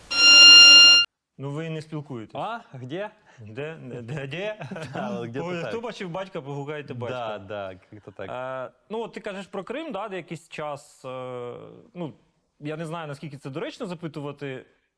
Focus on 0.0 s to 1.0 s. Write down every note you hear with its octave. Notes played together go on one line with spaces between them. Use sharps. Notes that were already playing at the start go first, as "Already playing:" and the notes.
F6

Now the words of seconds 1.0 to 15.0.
Ну ви не спілкуєтесь. А, где? Де? Де? Де? де? Да, где-то Ой, так. Хто бачив батька, погукайте батька. Да, да, как-то так. Е, ну, от ти кажеш про Крим, да, де якийсь час. Е, ну, я не знаю, наскільки це доречно запитувати.